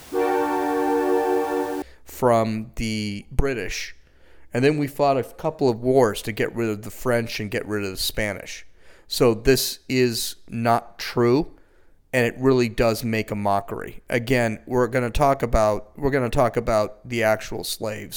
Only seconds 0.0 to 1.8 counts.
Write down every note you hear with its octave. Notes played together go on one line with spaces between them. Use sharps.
D4 F#4 A#4 G5 A5